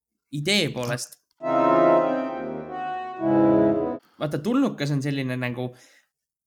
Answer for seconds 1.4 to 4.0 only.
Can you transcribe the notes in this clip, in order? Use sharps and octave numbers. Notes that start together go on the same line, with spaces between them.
C#3 E3 C4 D#4 F4 E5
C4 G5
D#2
F#4
E2 G#2 C#3 G#3 E4
B3